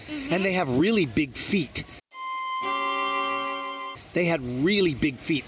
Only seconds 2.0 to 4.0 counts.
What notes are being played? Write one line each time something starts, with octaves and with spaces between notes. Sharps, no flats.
C6
C#4 G4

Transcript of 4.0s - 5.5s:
They had really big feet.